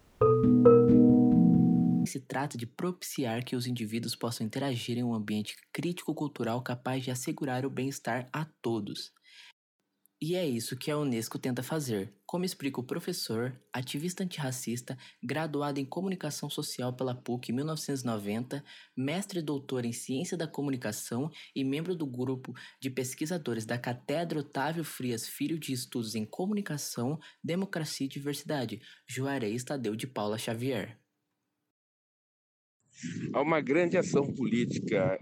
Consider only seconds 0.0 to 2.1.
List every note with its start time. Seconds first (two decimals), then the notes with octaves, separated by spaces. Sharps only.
0.21 B2 A4
0.43 G#3 B3 D#4
0.65 B2 A#4
0.88 G#3 B3 D#4
1.09 C3
1.32 F3 A3
1.54 C3
1.76 F3 A3